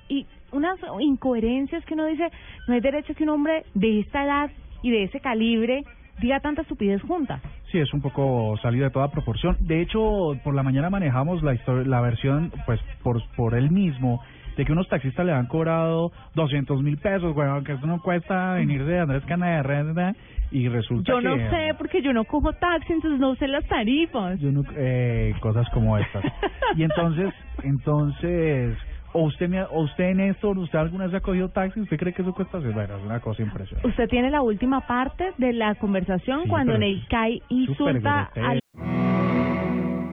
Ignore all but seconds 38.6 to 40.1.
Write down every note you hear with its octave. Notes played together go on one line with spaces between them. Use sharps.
E2 B2 E3 F#3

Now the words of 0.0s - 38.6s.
Y unas incoherencias que uno dice, no hay derecho que un hombre de esta edad y de ese calibre diga tanta estupidez junta. Sí, es un poco salido de toda proporción. De hecho, por la mañana manejamos la historia, la versión, pues, por, por él mismo, de que unos taxistas le han cobrado 200 mil pesos, bueno, que eso no cuesta venir de Andrés Canadá, y resulta Yo que... no sé, porque yo no cojo taxi, entonces no sé las tarifas. Yo no- eh, cosas como estas. Y entonces, entonces, o usted, o usted Néstor, usted alguna vez ha cogido taxi, ¿usted cree que eso cuesta? Bueno, es una cosa impresionante. Usted tiene la última parte de la conversación Sí, cuando Neikay súper insulta